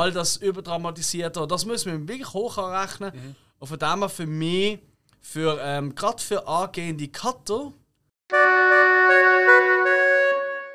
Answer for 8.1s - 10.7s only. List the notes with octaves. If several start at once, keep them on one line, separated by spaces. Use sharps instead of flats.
F#4 D5
D5
C#5
B4
C#5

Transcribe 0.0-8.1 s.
all das überdramatisierte, das müssen wir wirklich hoch anrechnen. Mhm. Und von dem her für mich, für, ähm, gerade für angehende Cutter